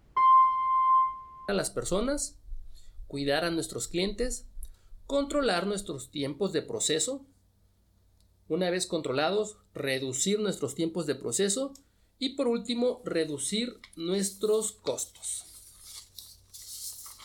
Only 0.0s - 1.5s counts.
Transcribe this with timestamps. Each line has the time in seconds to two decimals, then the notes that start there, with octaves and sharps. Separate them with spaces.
0.16 C6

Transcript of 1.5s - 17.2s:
a las personas, cuidar a nuestros clientes, controlar nuestros tiempos de proceso, una vez controlados, reducir nuestros tiempos de proceso y por último, reducir nuestros costos.